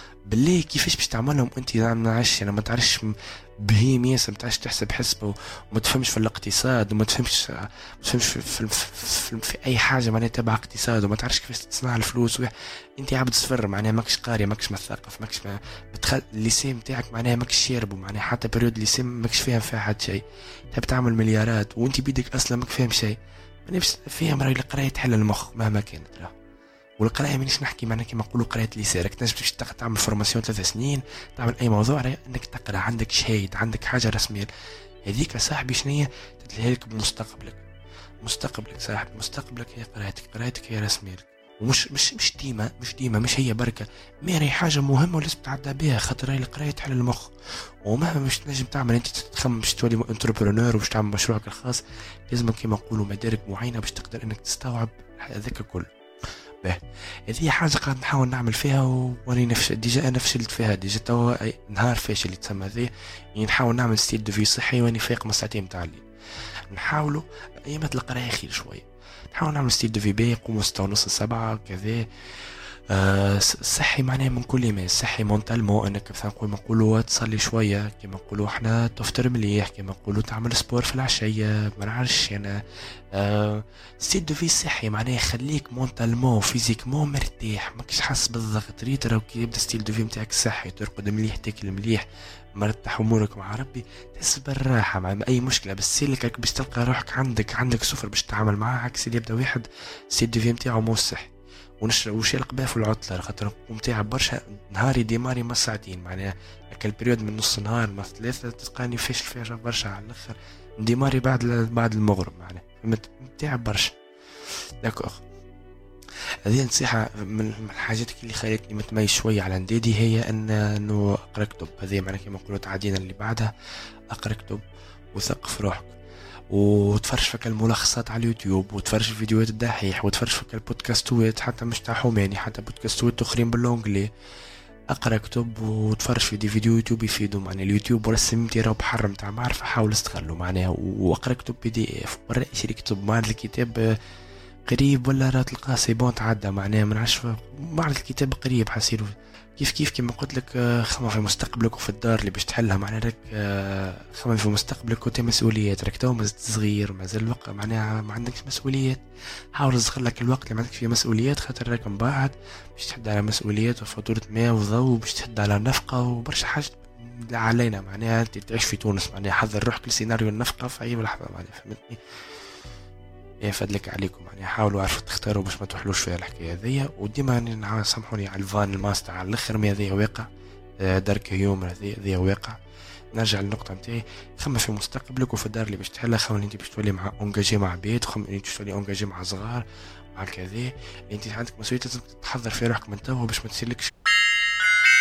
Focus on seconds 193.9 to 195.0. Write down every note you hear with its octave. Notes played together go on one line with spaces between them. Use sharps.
E6 G#6 A#6 C7 F7 G7
A#6
F#6 G#6 C7
G6 A#6 C7 C#7 E7 F#7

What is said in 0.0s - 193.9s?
بالله كيفاش باش تعملهم وانت ما عادش يعني ما تعرفش بهيم ياسر ما تعرفش تحسب حسبه وما تفهمش في الاقتصاد وما تفهمش ما تفهمش في, في, في, في, أي حاجة معناها تبع اقتصاد وما تعرفش كيفاش تصنع الفلوس انت عبد صفر معناها ماكش قاري ماكش مثقف ماكش ما بتخل ال lycée نتاعك معناها ماكش شارب معناها حتى période ال lycée ماكش فاهم فيها حد شيء. تحب تعمل مليارات وانت بيدك أصلا ماك فاهم شيء. ماني فاهم راهي القراية تحل المخ مهما كانت راه. والقرايه مانيش نحكي معناها كيما نقولوا قرايه lycée راك تنجم تمشي تعمل formation ثلاث سنين تعمل أي موضوع انك تقرأ عندك شهادة عندك حاجة رسمية. هذيك صاحبي شنية تتلهي لك بمستقبلك. مستقبلك صاحبي مستقبلك هي قرايتك قرايتك هي رسميلك ومش مش مش ديما مش ديما مش هي بركة. ما هي حاجة مهمة ولازم تعدى بها خاطر هي القراية تحل المخ. ومهما مش تنجم تعمل انت تخمم باش تولي entrepreneur وباش تعمل مشروعك الخاص لازم كيما نقولوا مدارك معينة باش تقدر إنك تستوعب هذاك الكل. هذه حاجة قاعد نحاول نعمل فيها واني نفشل déjà أنا فشلت فيها déjà. توا نهار فاشل يتسمى ذي. يعني نحاول نعمل style de vie صحي واني فايق من ساعتين متاع الليل. نحاولوا أيامات القراية خير شوية نحاول نعمل style de vie باهي نقوم ستة ونص سبعة كذا آه صحي معناه من كل ما صحي mentalement انك مثلا نقول نقولوا تصلي شوية كيما نقولوا إحنا تفطر مليح كيما نقولوا تعمل sport في العشية ما نعرفش أنا. آه style de vie صحي معناه يخليك mentalement physiquement مرتاح ماكش حاس بالضغط. ريت راهو كي يبدأ style de vie نتاعك صحي ترقد مليح تاكل مليح مرتاح أمورك مع ربي. تحس بالراحة مع أي مشكلة بس سيلك باش تلقى روحك عندك عندك سفر باش تتعامل معاه عكس اللي يبدأ واحد style de vie نتاعو مو صحي. ونشرب وشالق بها في العطلة خاطر تاعب برشا. نهاري démarre ما ساعتين معناها هكا ال période من نص نهار ما ثلاثة تلقاني فاشل فيها برشا على الأخر. démarre بعد بعد المغرب معناها. تعب برشا. d'accord هذه نصيحة من الحاجات اللي خلتني متميز شوية على ندادي هي أن أنه أقرأ كتب. هذه معناها كما نقولوا تعدينا اللي بعدها. أقرأ كتب وثقف روحك. وتفرج فيك الملخصات على اليوتيوب وتفرج فيديوهات الدحيح وتفرج فيك البودكاستوات حتى مش تاع حوماني حتى بودكاستوات أخرين بال l'anglais أقرأ كتب وتفرج في des vidéos YouTube يفيدوا معناها اليوتيوب رسمتي راهو بحر نتاع معرفه حاول استغلوا معناها وأقرأ كتب PDF برا اشري كتب. معناها الكتاب قريب ولا راه تلقاه c'est bon تعدى. معناها ما نعرفش معناها الكتاب قريب حسيرو. كيف كيف كما قلت لك آه، خمم في مستقبلك وفي الدار اللي باش تحلها. معناها راك آه، خمم في مستقبلك وانت مسؤوليات. راك تو مازلت صغير مازال الوقت معناها ما عندكش مسؤوليات. حاول تزغل لك الوقت اللي ما عندك فيه مسؤوليات خاطر راك من بعد باش تحد على مسؤوليات وفاتورة ماء وضوء باش تحد على نفقة وبرشا حاجات علينا. معناها انت تعيش في تونس معناها حضر روحك لسيناريو النفقة في أي لحظة معناها فهمتني؟ يفدلك عليكم. يعني حاولوا عرفوا تختاروا باش ما تحلوش فيها الحكاية هذيا. وديما سامحوني على الفان الماستر على الأخر ما هذايا واقع. dark humour هذايا واقع. نرجع للنقطة نتاعي. خمم في مستقبلك وفي الدار اللي باش تحلها خمم انت باش تولي مع engagé مع بيت خمم انت باش تولي engagé مع صغار مع كذا انت عندك مسؤولية لازم تحضر في روحك من توا باش ما تصيرلكش